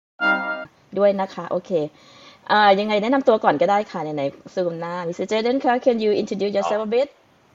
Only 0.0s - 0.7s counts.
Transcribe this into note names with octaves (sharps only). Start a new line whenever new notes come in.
G3 C4 D#4 F5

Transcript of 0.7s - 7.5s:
ด้วยนะคะโอเค อ่ายังไงแนะนำตัวก่อนก็ได้ค่ะไหนๆซูมหน้า Mr. Jaden ค่ะ can you introduce yourself a bit